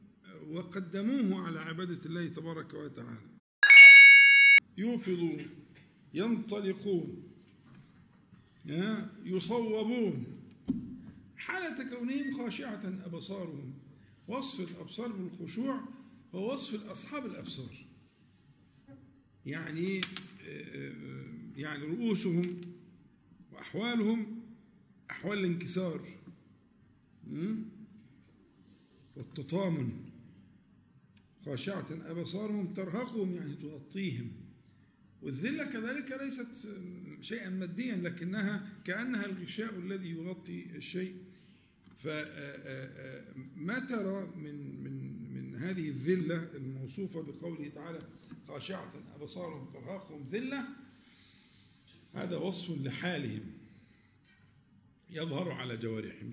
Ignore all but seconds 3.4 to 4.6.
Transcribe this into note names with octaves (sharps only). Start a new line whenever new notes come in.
G#6
C#7
F7